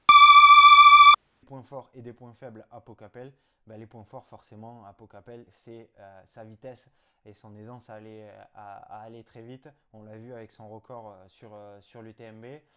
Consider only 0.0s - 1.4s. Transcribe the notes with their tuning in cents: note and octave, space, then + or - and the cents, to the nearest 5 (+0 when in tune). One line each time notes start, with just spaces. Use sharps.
D6 -15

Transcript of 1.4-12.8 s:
points forts et des points faibles à Pocapel, ben, les points forts forcément à Pocapel, c'est sa vitesse et son aisance à aller, très vite. On l'a vu avec son record sur, sur l'UTMB.